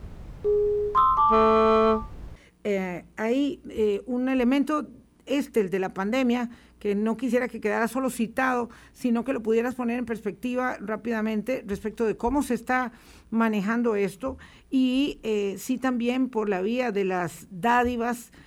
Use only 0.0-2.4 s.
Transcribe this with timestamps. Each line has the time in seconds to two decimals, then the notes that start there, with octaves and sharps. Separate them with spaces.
0.44 G#4
0.95 C6 D#6 E6
1.17 A5 D6
1.31 A3